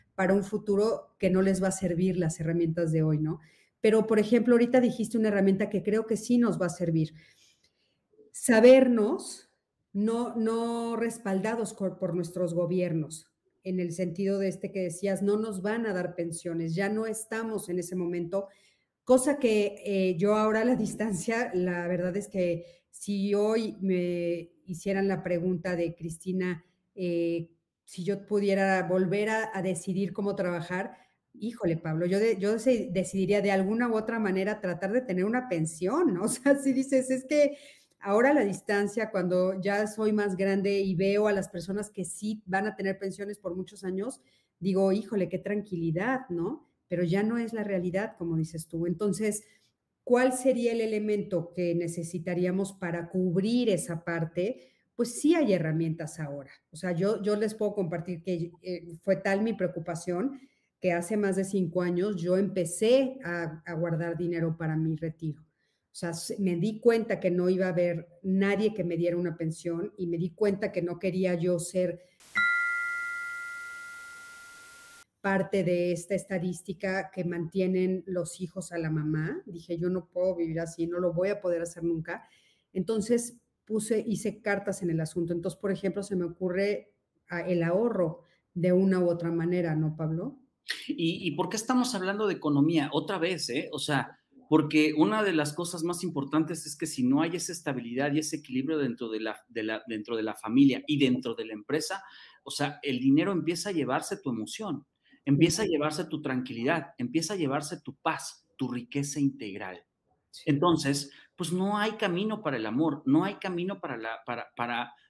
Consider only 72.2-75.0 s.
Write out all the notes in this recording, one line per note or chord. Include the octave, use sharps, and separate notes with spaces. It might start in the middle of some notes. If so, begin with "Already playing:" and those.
F6 B6 C7